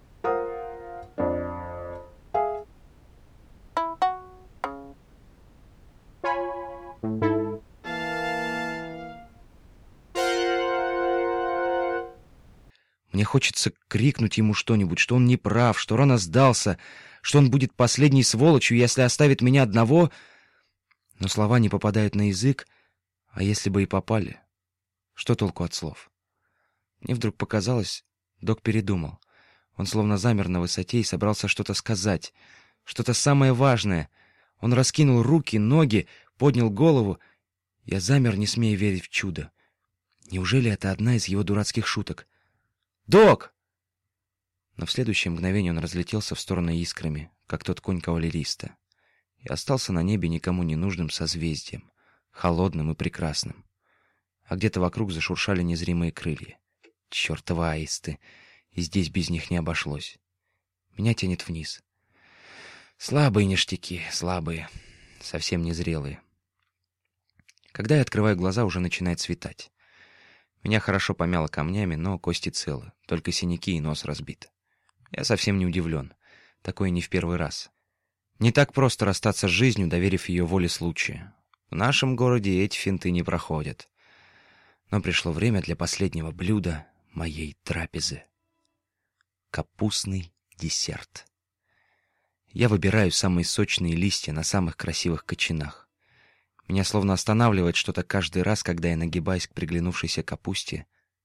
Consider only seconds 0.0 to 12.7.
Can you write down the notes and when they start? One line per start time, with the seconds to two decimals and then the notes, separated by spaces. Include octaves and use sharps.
0.24 F4 A#4 C5 F5 F#5 D#6
1.18 F2 D4
2.34 G#4 E5 F5 G#5
3.77 E4
4.02 F#4
4.64 C#3
6.24 F4 C#5 G#5 B5
7.03 A2
7.22 G#2 E4 A4
7.85 E3 A#3 F5 A5
10.15 F4 A#4 C5 F#5